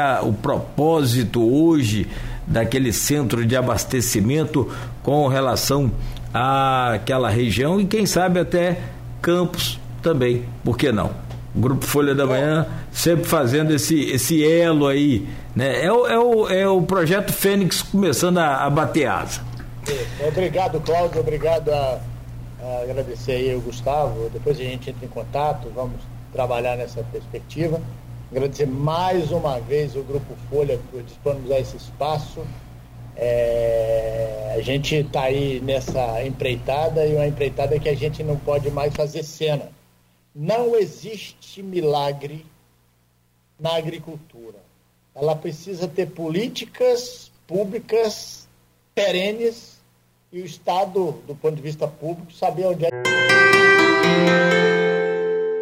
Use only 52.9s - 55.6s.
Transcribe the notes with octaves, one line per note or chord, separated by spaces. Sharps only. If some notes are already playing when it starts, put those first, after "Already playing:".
Already playing: B2
C5
G4
G4
E4
F3
C4
A4